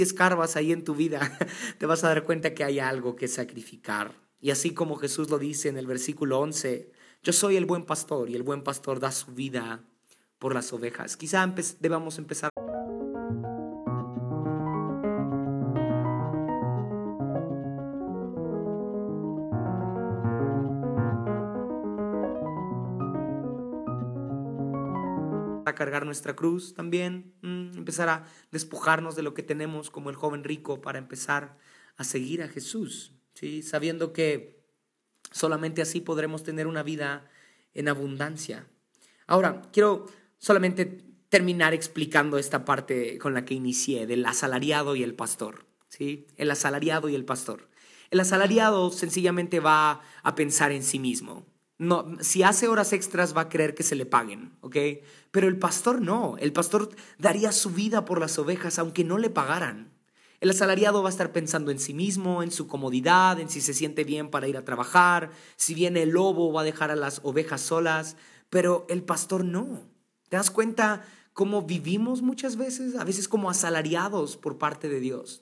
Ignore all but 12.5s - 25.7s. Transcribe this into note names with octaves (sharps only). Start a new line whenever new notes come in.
A#3 C#5
D#5
A#3 F#5
E5
A#3 G#4
C#4 G#4
A#3 A#4
G#4
A#2
A#3 F#5
D#4
D#4
B2 C#6
B2
B2
D#3
D#3
D#3
B5
G#3 C#6
C#4
G#3
C#3
C#3
C#3
B2
D#4
B2
D#4 B5
D#3
D#4
B3 A#5
B2
G#3
G#3
D#4
C#3
D#5
E3 C#5
C#3
C#3
C#4
C#4
F#4
F#3 G#4
A#4
B3 B4
B4
E3
A#4
G#3 G#4
G#3
B3
G#3
D#3
D#4
D#4
A#2 F#4
F#3
F#3
A#3
A#2
A#2
A#4
C#3 G#4
C#3
C#3
B3
A#2
A#2
G#3
G#3
B3
D#4
G#3
G#3
D#4 B4
C#5
B3
D#5
D#3 B5
F#3 B5
B2
F#3
C#3 D#6
D#4
C#3
B3
B3
D#4
B2 D#6
B2
C#4
C#3
A#3
C#3
C#4 C#6
C#6
F#3
B5
C#4 A#5
D#3
G#3
D#4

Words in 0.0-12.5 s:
escarbas ahí en tu vida, te vas a dar cuenta que hay algo que sacrificar. Y así como Jesús lo dice en el versículo 11, yo soy el buen pastor y el buen pastor da su vida por las ovejas. Quizá debamos empezar